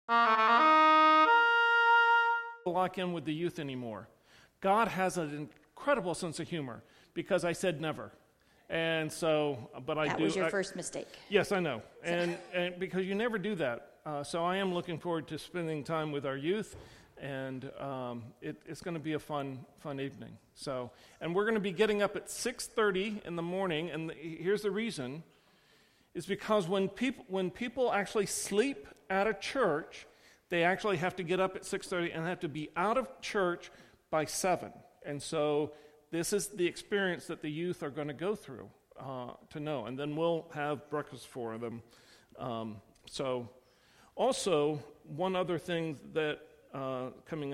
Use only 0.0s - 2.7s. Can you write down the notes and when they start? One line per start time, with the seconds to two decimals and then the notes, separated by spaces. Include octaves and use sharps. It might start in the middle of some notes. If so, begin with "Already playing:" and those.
0.09 A#3
0.26 A3
0.37 A3
0.48 A#3
0.59 D#4
1.26 A#4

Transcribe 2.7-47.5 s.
lock in with the youth anymore. God has an incredible sense of humor because I said never. And so, but I that do. was your I, first mistake. Yes, I know. And, and because you never do that. Uh, so I am looking forward to spending time with our youth. And um, it, it's going to be a fun, fun evening. So, and we're going to be getting up at 6:30 in the morning. And the, here's the reason: is because when people when people actually sleep at a church, they actually have to get up at 6:30 and have to be out of church by seven. And so this is the experience that the youth are going to go through uh, to know. And then we'll have breakfast for them. Um, so, also, one other thing that uh, coming